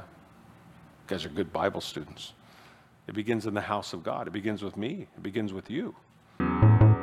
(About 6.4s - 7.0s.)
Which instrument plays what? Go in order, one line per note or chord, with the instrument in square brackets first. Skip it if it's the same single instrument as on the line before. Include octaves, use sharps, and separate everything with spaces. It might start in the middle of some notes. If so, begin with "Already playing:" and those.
Already playing: [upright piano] E2 C#3 F#3
[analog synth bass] A2
A2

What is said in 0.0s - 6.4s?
You guys are good Bible students. It begins in the house of God. It begins with me. It begins with you.